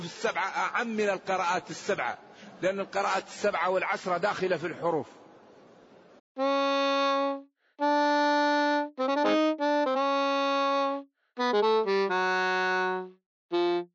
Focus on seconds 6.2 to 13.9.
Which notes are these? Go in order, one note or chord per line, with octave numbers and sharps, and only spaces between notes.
C#4
D4
C4
C#4
D4
G#3 C4 D#4
D4
C4
C#4
B3
G#3
A3
G3
F#3
F3